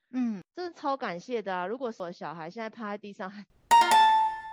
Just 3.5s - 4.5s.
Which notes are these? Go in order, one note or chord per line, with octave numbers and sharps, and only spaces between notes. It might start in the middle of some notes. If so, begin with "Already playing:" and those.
A#5
F4
A5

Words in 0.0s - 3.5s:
嗯，真的超感谢的啊！如果我小孩现在趴在地上，